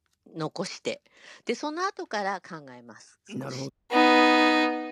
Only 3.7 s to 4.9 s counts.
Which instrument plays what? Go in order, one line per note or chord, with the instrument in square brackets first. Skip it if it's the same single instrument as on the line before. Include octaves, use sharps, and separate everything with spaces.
[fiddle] B3 D#4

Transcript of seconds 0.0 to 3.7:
残して、で、その後から考えます。なるほ。